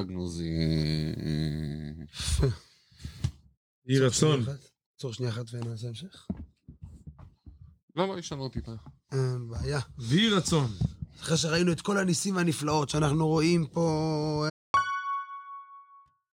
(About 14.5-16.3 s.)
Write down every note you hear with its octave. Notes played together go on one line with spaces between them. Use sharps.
C#6 F#6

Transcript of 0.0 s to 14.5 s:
הגנוזים. יהי רצון. עצור שנייה אחת ונעשה המשך. לא, לא, יש לנו טיפה. אין בעיה. ויהי רצון. אחרי שראינו את כל הניסים והנפלאות שאנחנו רואים פה,